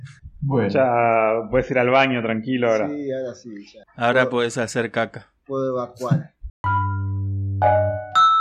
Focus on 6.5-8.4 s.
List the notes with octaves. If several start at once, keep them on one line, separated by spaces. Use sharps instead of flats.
G2 B5 F6
D5 D#5 F#5 G#5
E6 F#6